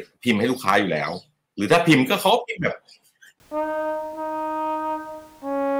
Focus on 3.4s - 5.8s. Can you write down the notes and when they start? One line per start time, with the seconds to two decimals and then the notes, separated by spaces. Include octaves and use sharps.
3.52 D#4
4.16 D#4
5.44 C#4